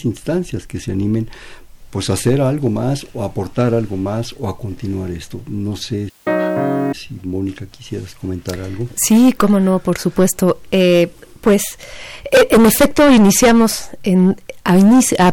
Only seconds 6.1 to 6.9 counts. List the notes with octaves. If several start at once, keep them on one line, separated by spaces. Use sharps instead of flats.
F#3 D#4
C#3